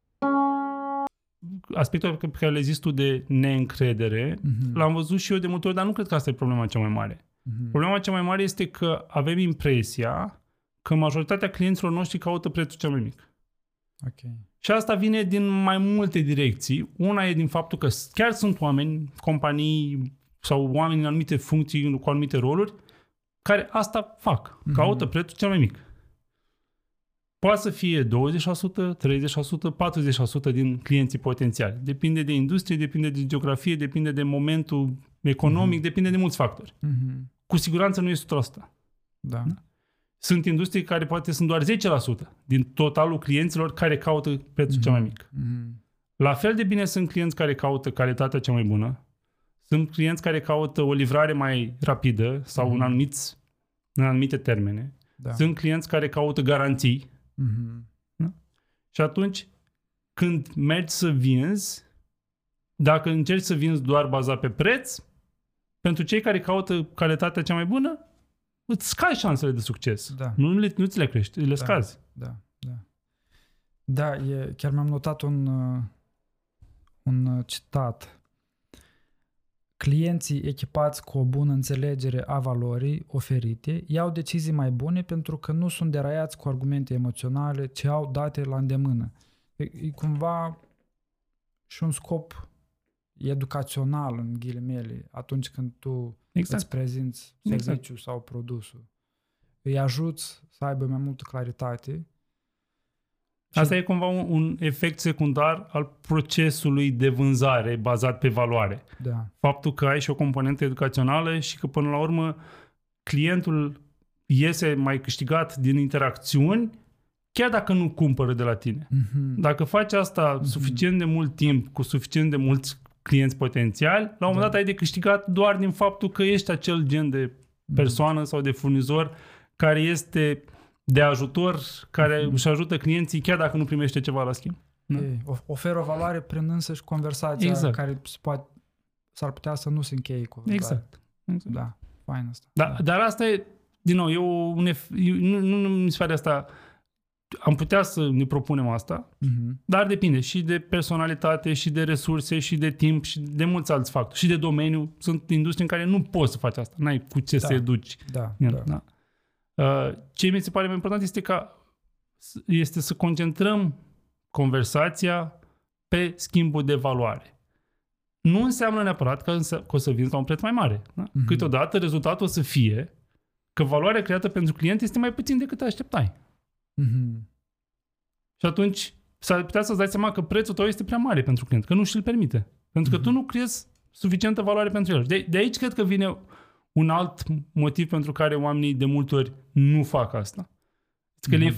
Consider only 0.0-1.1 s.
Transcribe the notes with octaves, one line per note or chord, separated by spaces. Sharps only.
C#4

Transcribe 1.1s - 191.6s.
aspectul pe care le zis tu de neîncredere, Mhm. l-am văzut și eu de multe ori, dar nu cred că asta e problema cea mai mare. Mhm. Problema cea mai mare este că avem impresia că majoritatea clienților noștri caută prețul cel mai mic. Ok. Și asta vine din mai multe direcții. Una e din faptul că chiar sunt oameni, companii sau oameni în anumite funcții, cu anumite roluri, care asta fac. Mhm. Caută prețul cel mai mic. Poate să fie 20%, 30%, 40% din clienții potențiali. Depinde de industrie, depinde de geografie, depinde de momentul economic, depinde de mulți factori. Mhm. Cu siguranță nu e 100%. Da. Sunt industrii care poate sunt doar 10% din totalul clienților care caută prețul cel mai mic. Mhm. La fel de bine sunt clienți care caută calitatea cea mai bună, sunt clienți care caută o livrare mai rapidă sau Mhm. în, anumiți, în anumite termene, Da. sunt clienți care caută garanții Mhm. și atunci când mergi să vinzi, dacă încerci să vinzi doar bazat pe preț, pentru cei care caută calitatea cea mai bună, îți scai șansele de succes. Da. Nu, le, nu ți le crești, le Da. scazi. Da, da. Da, e, chiar mi-am notat un, uh, un uh, citat. Clienții echipați cu o bună înțelegere a valorii oferite iau decizii mai bune pentru că nu sunt deraiați cu argumente emoționale, ci au date la îndemână. E, e cumva și un scop educațional, în ghilimele, atunci când tu Exact. îți prezinți Exact. serviciul sau produsul. Îi ajuți să aibă mai multă claritate. Asta e cumva un, un efect secundar al procesului de vânzare bazat pe valoare. Da. Faptul că ai și o componentă educațională și că până la urmă clientul iese mai câștigat din interacțiuni chiar dacă nu cumpără de la tine. Mhm. Dacă faci asta suficient de mult timp cu suficient de mulți clienți potențiali, la un moment Da. dat ai de câștigat doar din faptul că ești acel gen de persoană sau de furnizor care este de ajutor, care își ajută clienții chiar dacă nu primește ceva la schimb. Da. Ei, of- oferă o valoare prin însăși conversația Exact. care se poate, s-ar putea să nu se încheie cu vânzare. Exact. exact. Da, fain asta. Da, dar asta e, din nou, e o, un ef- e- nu, nu, nu mi se pare asta, am putea să ne propunem asta, Mhm. dar depinde și de personalitate, și de resurse, și de timp, și de mulți alți factori, și de domeniu. Sunt industrii în care nu poți să faci asta, n-ai cu ce Da. să educi. Da, Da. da. Da. Uh, ce mi se pare mai important este ca este să concentrăm conversația pe schimbul de valoare. nu înseamnă neapărat că, înse- că o să vinzi la un preț mai mare. Da? Mhm. Câteodată rezultatul o să fie că valoarea creată pentru client este mai puțin decât te așteptai. Mhm. Și atunci s-ar putea să-ți dai seama că prețul tău este prea mare pentru client, că nu și-l permite. Pentru că Mhm. tu nu creezi suficientă valoare pentru el. De, de aici cred că vine un alt motiv pentru care oamenii de multe ori nu fac asta. Că le e Mhm.